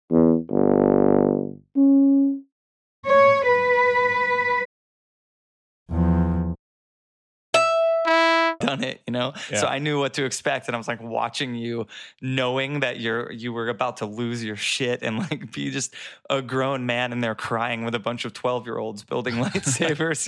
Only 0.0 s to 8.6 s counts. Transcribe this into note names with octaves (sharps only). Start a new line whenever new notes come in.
E2
G1
C#4
C#5
B4
E2 F3
E5
E4